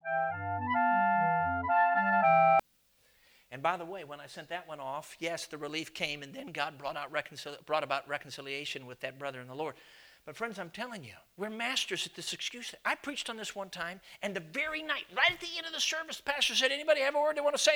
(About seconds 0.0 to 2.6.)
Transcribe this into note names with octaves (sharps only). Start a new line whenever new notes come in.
E3 E5 G5
G2 F5 A5
B3 A5
B5
F5 A5
G3
E3
F2
B5
C4 F5 A5
G3 F5 A5
F5
E3 E5 G5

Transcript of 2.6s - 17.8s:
and by the way, when I sent that one off, yes, the relief came, and then God brought, out reconcil- brought about reconciliation with that brother in the Lord. But, friends, I'm telling you, we're masters at this excuse. I preached on this one time, and the very night, right at the end of the service, the pastor said, Anybody have a word they want to say?